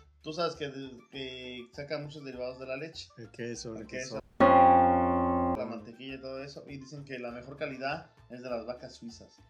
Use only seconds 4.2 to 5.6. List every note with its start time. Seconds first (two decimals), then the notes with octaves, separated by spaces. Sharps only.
4.40 F2 C#4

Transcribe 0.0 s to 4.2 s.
Tú sabes que, que sacan muchos derivados de la leche. El queso, el El queso, queso.